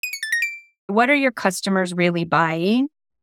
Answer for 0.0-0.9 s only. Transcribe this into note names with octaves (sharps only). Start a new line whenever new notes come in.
D#7
C#7
A6
A#6
D7